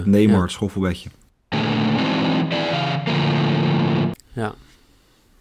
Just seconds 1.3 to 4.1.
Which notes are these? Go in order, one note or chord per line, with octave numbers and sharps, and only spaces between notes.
A#2 D3 D#3 A3 G#4
E3 F#3 G#3 C4 D4 D#4
E4 G#4 D5
C#3 E3 F5
A2 D3 F3 A3 A#3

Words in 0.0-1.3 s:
met Neymar, ja. schoffelbedje.